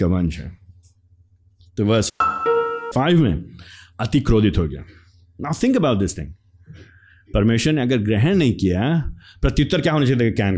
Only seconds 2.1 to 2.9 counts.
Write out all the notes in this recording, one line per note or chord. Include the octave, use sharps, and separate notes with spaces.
E6
A#4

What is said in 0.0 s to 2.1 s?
का वंश है तो वर्स